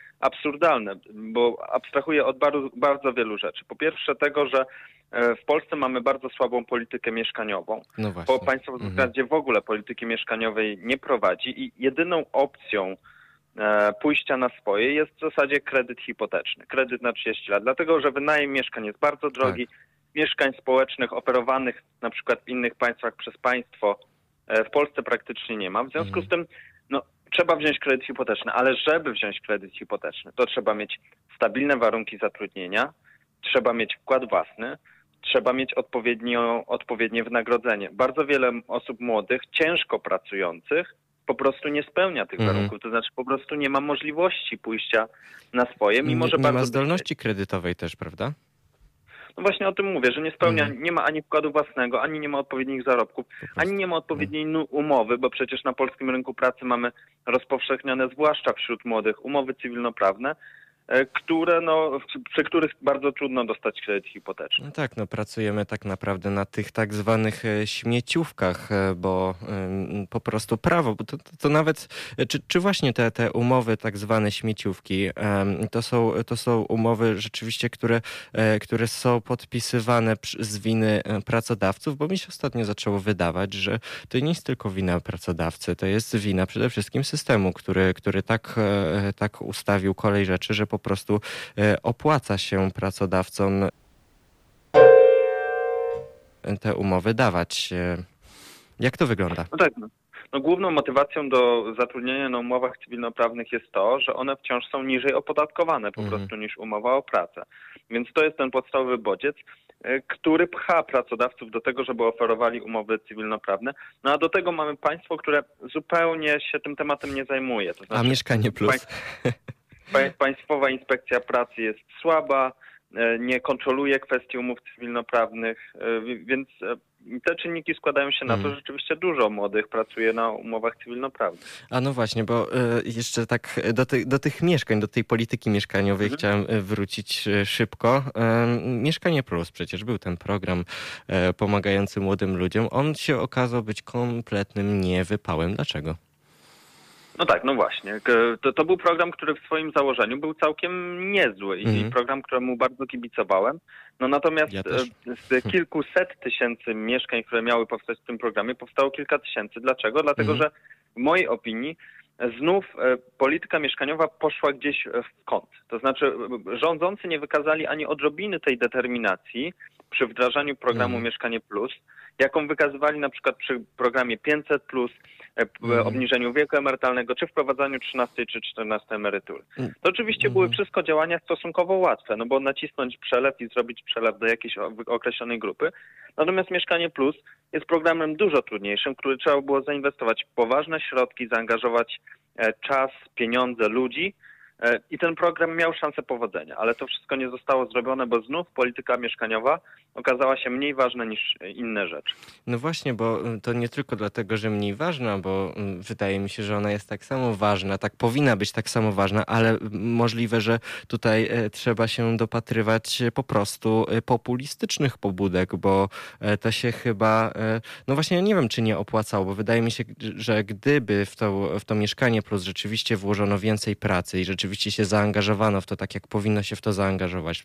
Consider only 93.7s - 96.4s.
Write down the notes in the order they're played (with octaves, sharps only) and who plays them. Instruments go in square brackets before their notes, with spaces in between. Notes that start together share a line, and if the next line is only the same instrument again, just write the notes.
[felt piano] A4 A#4 C5 D5 F#5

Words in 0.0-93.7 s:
absurdalne, bo abstrahuje od bardzo, bardzo wielu rzeczy. Po pierwsze tego, że e, w Polsce mamy bardzo słabą politykę mieszkaniową, no bo państwo w mhm. w ogóle polityki mieszkaniowej nie prowadzi i jedyną opcją, pójścia na swoje jest w zasadzie kredyt hipoteczny, kredyt na 30 lat, dlatego że wynajem mieszkań jest bardzo drogi, tak. mieszkań społecznych operowanych na przykład w innych państwach przez państwo e, w Polsce praktycznie nie ma. W związku mhm. z tym no trzeba wziąć kredyt hipoteczny, ale żeby wziąć kredyt hipoteczny, to trzeba mieć stabilne warunki zatrudnienia, trzeba mieć wkład własny, trzeba mieć odpowiednio, odpowiednie wynagrodzenie. Bardzo wiele osób młodych, ciężko pracujących, po prostu nie spełnia tych mm. warunków, to znaczy po prostu nie ma możliwości pójścia na swoje, mimo nie, że nie bardzo... ma zdolności kredytowej też, prawda? No właśnie o tym mówię, że nie spełnia, mm. nie ma ani wkładu własnego, ani nie ma odpowiednich zarobków, ani nie ma odpowiedniej mm. umowy, bo przecież na polskim rynku pracy mamy rozpowszechnione, zwłaszcza wśród młodych, umowy cywilnoprawne, które, no, przy których bardzo trudno dostać kredyt hipoteczny. No tak, no pracujemy tak naprawdę na tych tak zwanych e, śmieciówkach, e, bo po prostu prawo, to, to, to nawet, czy, czy właśnie te, te umowy tak zwane śmieciówki, to są, to są umowy rzeczywiście, które, które są podpisywane z winy pracodawców, bo mi się ostatnio zaczęło wydawać, że to nie jest tylko wina pracodawcy, to jest wina przede wszystkim systemu, który, który tak, tak ustawił kolej rzeczy, że po prostu e, opłaca się pracodawcom